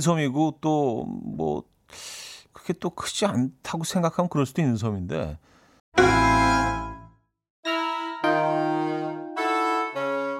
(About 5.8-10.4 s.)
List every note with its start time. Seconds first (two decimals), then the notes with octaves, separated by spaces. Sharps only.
5.98 A1 C4 E4 F#4 C5 F5 G#5
7.65 E4 A#5 F6 A#6
8.24 D#3 D#4 F4 G5
9.36 E4 F#4 A4
9.94 C#3 C#4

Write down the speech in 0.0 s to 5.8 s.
섬이고 또뭐 그게 또 크지 않다고 생각하면 그럴 수도 있는 섬인데